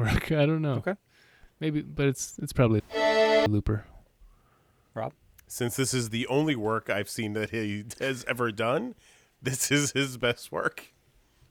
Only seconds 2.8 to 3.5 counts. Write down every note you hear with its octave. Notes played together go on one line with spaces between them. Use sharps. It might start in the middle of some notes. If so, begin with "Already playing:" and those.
A3 D4 A4 E5